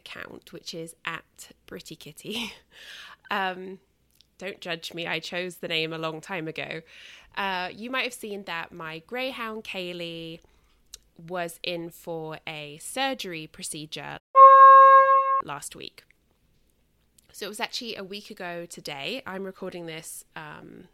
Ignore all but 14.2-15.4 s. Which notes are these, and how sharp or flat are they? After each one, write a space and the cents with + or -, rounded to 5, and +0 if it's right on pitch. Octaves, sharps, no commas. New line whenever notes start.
C#5 -45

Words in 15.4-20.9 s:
last week. So it was actually a week ago today. I'm recording this. Um,